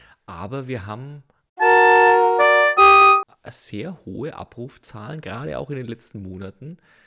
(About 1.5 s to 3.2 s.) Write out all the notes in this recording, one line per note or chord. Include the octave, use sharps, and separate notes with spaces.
F#4 A#4 A5
D5
G4 D#6